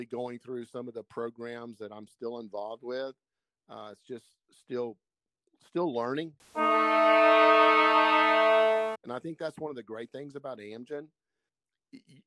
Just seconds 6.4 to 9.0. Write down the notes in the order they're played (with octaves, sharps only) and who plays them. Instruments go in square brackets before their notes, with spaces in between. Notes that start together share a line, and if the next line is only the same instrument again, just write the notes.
[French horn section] A3 [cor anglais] D#4